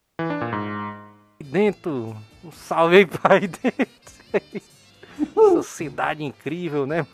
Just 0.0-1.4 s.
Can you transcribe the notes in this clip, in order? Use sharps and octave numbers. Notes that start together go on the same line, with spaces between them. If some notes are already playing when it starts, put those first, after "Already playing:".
E3
D4
A#2
G#2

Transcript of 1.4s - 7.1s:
dentro. Um salve aí pra aí dentro. Essa cidade incrível, né?